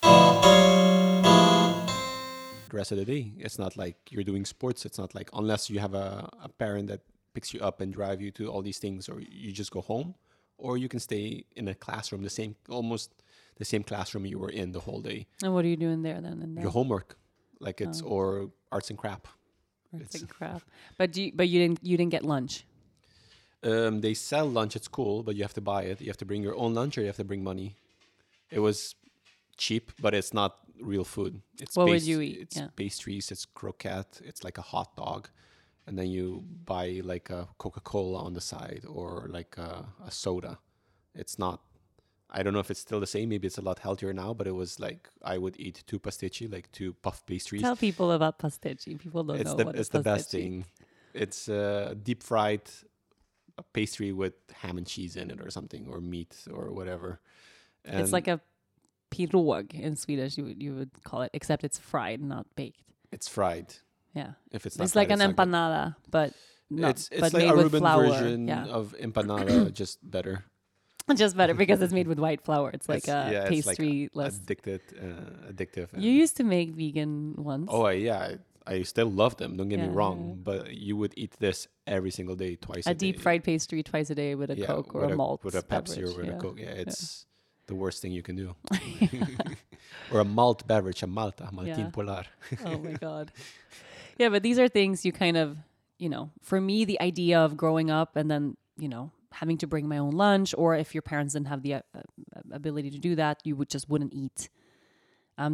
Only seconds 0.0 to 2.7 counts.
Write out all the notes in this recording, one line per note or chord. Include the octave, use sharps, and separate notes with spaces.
B2 D3 F3 A3 E4
F#3 G3 F4 C#5 D#5
C3 E3 F3 G#3 A3
C4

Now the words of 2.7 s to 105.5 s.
the rest of the day. It's not like you're doing sports. It's not like unless you have a, a parent that picks you up and drive you to all these things, or you just go home, or you can stay in a classroom, the same almost the same classroom you were in the whole day. And what are you doing there then? Your homework, like it's or arts and crap. It's it's- like crap. But you, but you didn't you didn't get lunch. Um, they sell lunch at school, but you have to buy it. You have to bring your own lunch, or you have to bring money. It was cheap, but it's not real food. It's What would you eat? It's Yeah. pastries. It's croquette. It's like a hot dog, and then you buy like a Coca Cola on the side or like a, a soda. It's not. I don't know if it's still the same. Maybe it's a lot healthier now, but it was like I would eat two pastechi, like two puff pastries. Tell people about pastechi. People don't it's know the what it's the best thing. It's uh, deep fried pastry with ham and cheese in it or something or meat or whatever. And It's like a pirog in Swedish. You would you would call it, except it's fried, not baked. it's fried. Yeah, If it's not it's like fried, an it's not good. empanada, but not, It's it's but like made Aruban version yeah. of empanada, just better. just better because it's made with white flour. It's like It's- a yeah, it's like pastry less. addicted, uh, addictive. You used to make vegan ones. oh, yeah, I, I still love them. Don't get Yeah, me wrong, but you would eat this every single day, twice a, a deep day. fried pastry twice a day with a Yeah, Coke or with a malt with a Pepsi beverage, or with a Coke. Yeah, it's the worst thing you can do. or a malt beverage, a Malta, Maltin. Polar. oh my god yeah but these are things you kind of you know for me the idea of growing up and then you know having to bring my own lunch or if your parents didn't have the uh, uh, ability to do that you would just wouldn't eat. Um,